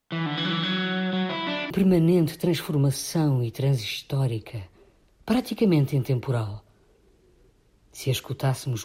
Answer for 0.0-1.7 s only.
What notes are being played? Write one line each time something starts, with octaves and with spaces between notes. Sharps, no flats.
E3
D3
E3
F#3
E3
F#3
F#3
E4
D4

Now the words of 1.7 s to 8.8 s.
permanente transformação e transhistórica, praticamente intemporal. Se a escutássemos